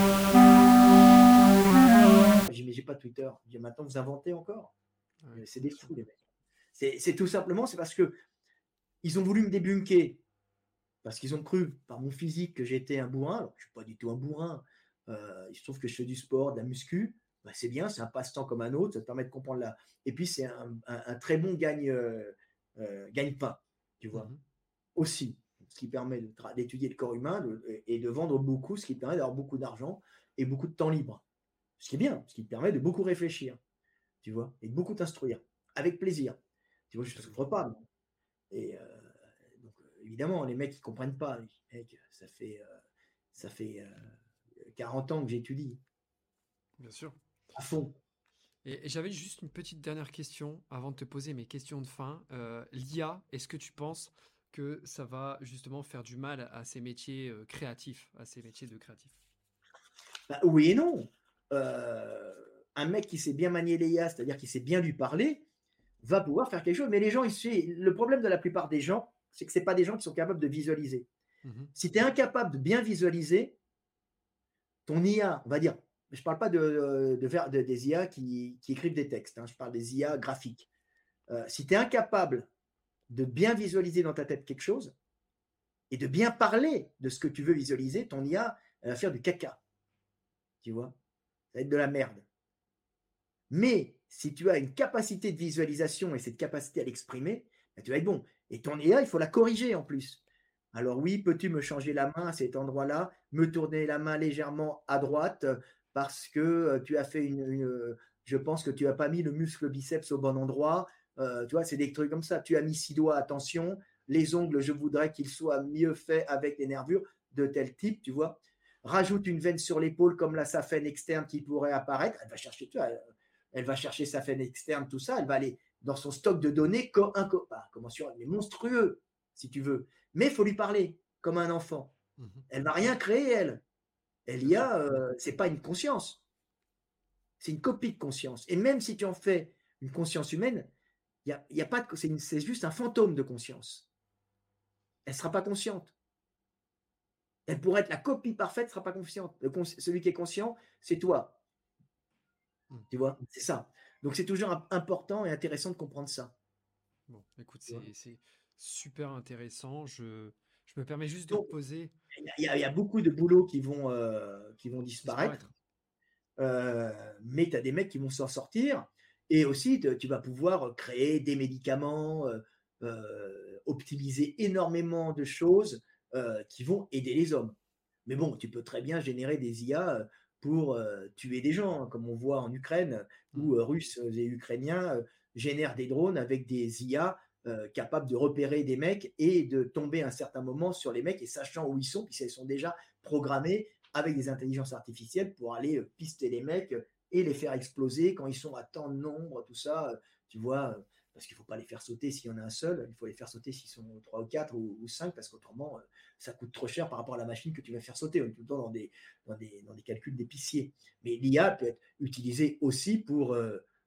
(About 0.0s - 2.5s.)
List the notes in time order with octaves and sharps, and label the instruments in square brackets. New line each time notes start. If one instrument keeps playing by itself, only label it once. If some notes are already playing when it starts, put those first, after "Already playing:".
Already playing: [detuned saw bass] G3
[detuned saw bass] G3 [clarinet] B3
[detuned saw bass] G3
[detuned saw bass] F#3 [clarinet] C4
[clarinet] A#3
[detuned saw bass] G#3
[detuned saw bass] G3 [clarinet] A3
[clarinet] G#3